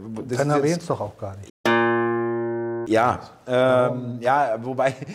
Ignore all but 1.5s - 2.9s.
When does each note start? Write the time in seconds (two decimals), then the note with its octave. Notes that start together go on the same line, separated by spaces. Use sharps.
1.65 A#2